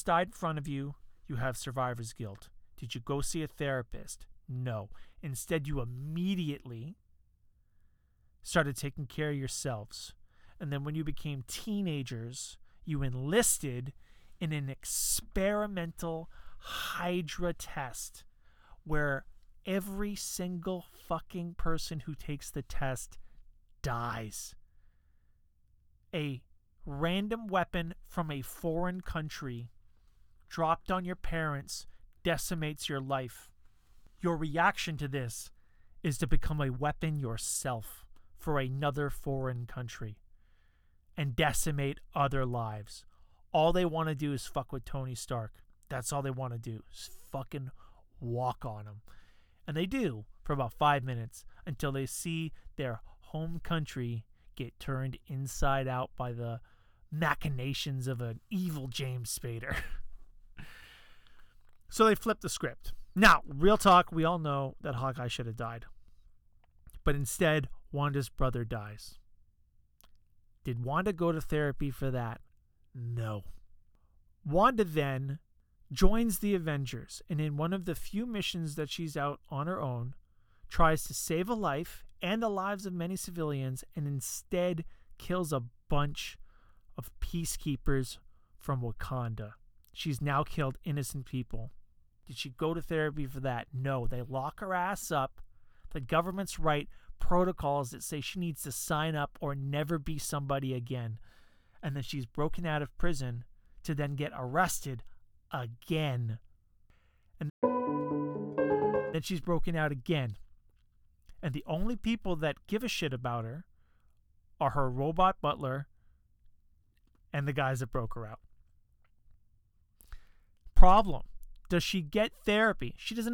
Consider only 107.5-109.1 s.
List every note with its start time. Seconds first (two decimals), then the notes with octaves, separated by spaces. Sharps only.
107.63 B3 B4
107.87 D3
108.11 D3
108.35 G#3
108.58 D3 C5
108.70 G#4
108.82 G#3 G#4
108.94 C5